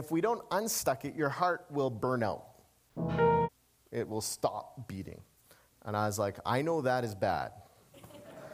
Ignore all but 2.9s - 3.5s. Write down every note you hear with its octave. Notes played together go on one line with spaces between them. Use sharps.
F1 E2 E3
A#4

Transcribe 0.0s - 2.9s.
if we don't unstuck it, your heart will burn out.